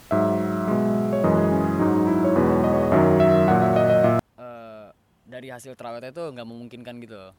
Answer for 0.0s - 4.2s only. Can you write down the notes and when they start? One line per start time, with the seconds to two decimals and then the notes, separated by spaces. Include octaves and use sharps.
0.11 G#2 F#3 E5
0.68 B2 G#3
1.13 C#5
1.24 F#2 E3 G#3 D#5
1.37 G#4
1.52 C#4
1.79 G#2 F#3 D#4
1.94 D#4
2.07 E4
2.24 C#5
2.36 E2 B2 G#3 B4
2.50 C#5
2.64 D#5
2.73 C#5
2.83 D#5
2.92 F#2 D#3 F#3 E5
3.20 E5
3.48 A#2 F#3 F#5
3.62 E5
3.76 D#5
3.90 D#5
4.04 A#2 E5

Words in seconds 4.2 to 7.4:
eh, dari hasil terawetnya itu nggak memungkinkan gitu.